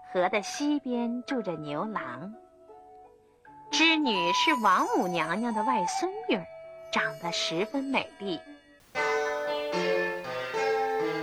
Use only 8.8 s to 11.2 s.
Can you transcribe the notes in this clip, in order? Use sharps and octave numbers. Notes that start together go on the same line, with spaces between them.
B3 D4 A4
D4
F3 F4 A4
B2
C4 A4
D#3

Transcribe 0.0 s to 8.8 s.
河的西边住着牛郎。织女是王母娘娘的外孙女，长得十分美丽。